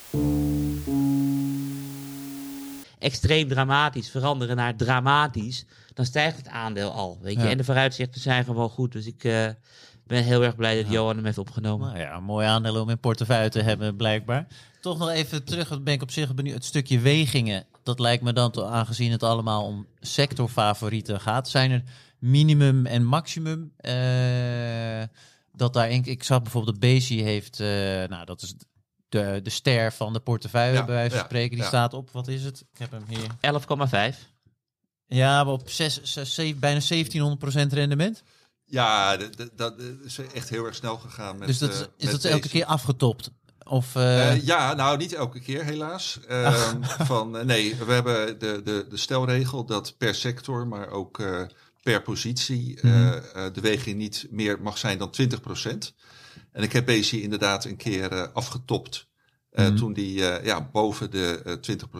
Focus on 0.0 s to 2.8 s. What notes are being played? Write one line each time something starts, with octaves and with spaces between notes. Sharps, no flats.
D2
C#3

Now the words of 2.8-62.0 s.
extreem dramatisch veranderen naar dramatisch, dan stijgt het aandeel al. Weet je? En de vooruitzichten zijn gewoon goed. Dus ik uh, ben heel erg blij dat ja. Johan hem heeft opgenomen. Nou ja, een mooi aandeel om in portefeuille te hebben, blijkbaar. Toch nog even terug, dat ben ik op zich benieuwd. Het stukje wegingen, dat lijkt me dan, aangezien het allemaal om sectorfavorieten gaat, zijn er minimum en maximum. Uh, dat daar, ik zag bijvoorbeeld de Bezi heeft, uh, nou dat is de, de ster van de portefeuille ja, bij wijze van spreken. Die ja. staat op, wat is het? Ik heb hem hier. 11,5. Ja, maar op 6, 6, 7, bijna 1700% rendement. Ja, dat, dat is echt heel erg snel gegaan. Met, dus dat, uh, is dat elke keer afgetopt? Of, uh... Uh, ja, nou niet elke keer helaas. Um, van, nee, we hebben de, de, de stelregel dat per sector, maar ook per positie mm -hmm. de weging niet meer mag zijn dan 20% En ik heb Bezi inderdaad een keer uh, afgetopt. Uh, mm -hmm. Toen die uh, ja, boven de